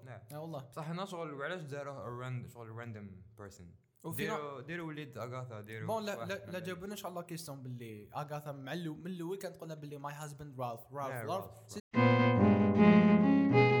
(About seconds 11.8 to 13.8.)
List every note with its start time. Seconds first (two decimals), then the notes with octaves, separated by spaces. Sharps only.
11.94 A#2 B3 C5
12.37 G2 G#3
12.76 F3 G#3 A3
13.20 C#4
13.50 B2 G#4